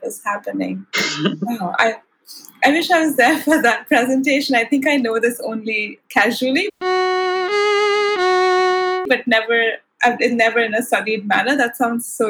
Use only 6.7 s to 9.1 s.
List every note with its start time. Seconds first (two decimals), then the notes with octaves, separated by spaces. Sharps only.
6.83 F#4
7.51 G#4
8.19 F#4